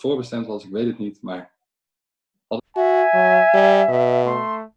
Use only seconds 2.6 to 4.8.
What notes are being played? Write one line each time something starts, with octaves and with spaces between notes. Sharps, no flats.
F#4 E5 G#5
F#3
G3
B2
A3 C6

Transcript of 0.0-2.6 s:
voorbestemd was, ik weet het niet, maar had